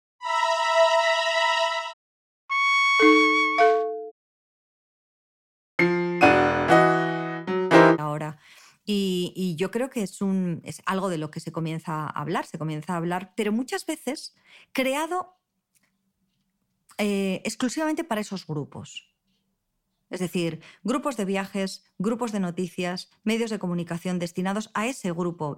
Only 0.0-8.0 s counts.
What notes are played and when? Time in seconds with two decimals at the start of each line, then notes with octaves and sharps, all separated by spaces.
0.19 E5 A#5 B5
2.52 C#6
3.00 D#4 A4
3.58 A4 F5
5.79 F3 C7
6.21 E1 D4 F#4 D#7
6.68 E3 F#4 D#5
7.47 F#3
7.71 E3 D#4 E4 G4 A#4 C5